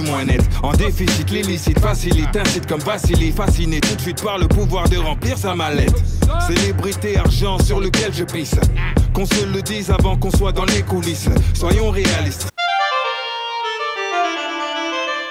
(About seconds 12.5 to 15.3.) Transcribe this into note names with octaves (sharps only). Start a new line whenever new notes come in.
F5
G5
D5
C5
A#4
A4
D5
G4
F4
E4
D4
E4
D4
E4
C5
D5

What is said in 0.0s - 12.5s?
moins net. En déficit, l'illicite facilite, incite comme Vassili, fasciné tout de suite par le pouvoir de remplir sa mallette. Célébrité, argent sur lequel je pisse. Qu'on se le dise avant qu'on soit dans les coulisses. Soyons réalistes,